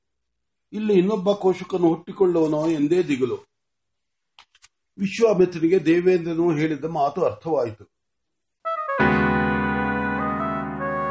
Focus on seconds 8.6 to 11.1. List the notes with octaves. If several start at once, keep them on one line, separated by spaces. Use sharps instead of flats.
E5
D#5
C#5
D#2 C#3 G#3 B3 F#4 B4
D#5
E5
C#5